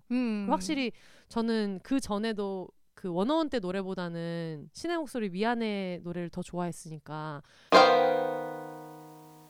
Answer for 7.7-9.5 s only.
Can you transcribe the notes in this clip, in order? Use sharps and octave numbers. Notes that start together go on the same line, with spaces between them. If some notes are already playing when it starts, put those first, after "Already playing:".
D#3 B3 C5 F5 G5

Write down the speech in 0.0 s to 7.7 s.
음. 확실히 저는 그 전에도 그 원어원 때 노래보다는 신의 목소리 미안해 노래를 더 좋아했으니까